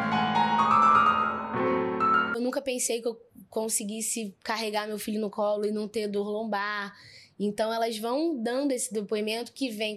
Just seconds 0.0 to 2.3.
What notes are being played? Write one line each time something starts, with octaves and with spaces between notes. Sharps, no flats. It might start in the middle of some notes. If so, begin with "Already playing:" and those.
Already playing: A2 E3 G#3 C#4 F5 G5
F#5 G#5
G#5 A#5
C#6 D#6
D6 E6
D6 E6
D#6 F6
D#6 F6
A2 F#3 A3 C4
E6
F6